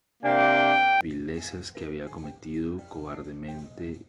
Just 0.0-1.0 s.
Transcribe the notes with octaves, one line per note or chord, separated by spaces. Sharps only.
C3 A#3 D4 G5